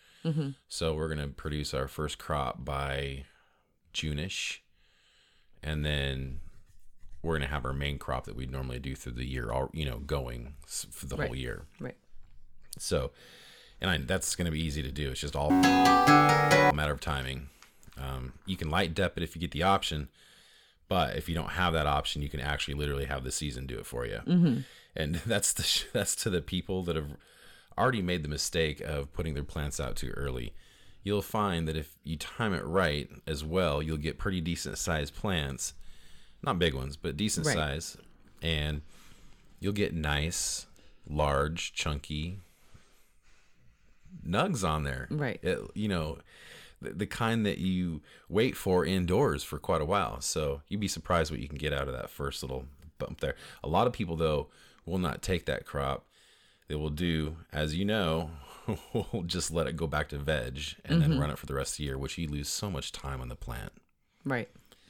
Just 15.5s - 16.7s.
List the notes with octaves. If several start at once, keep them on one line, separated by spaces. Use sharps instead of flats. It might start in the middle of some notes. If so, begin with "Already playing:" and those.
Already playing: F#2
B3 G#4
G4
D3 G#4
A#4
F#3 B4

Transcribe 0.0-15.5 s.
Mm-hmm. So we're going to produce our first crop by June-ish, and then we're going to have our main crop that we normally do through the year, all you know, going for the whole year. Right. So, and I, that's going to be easy to do. It's just all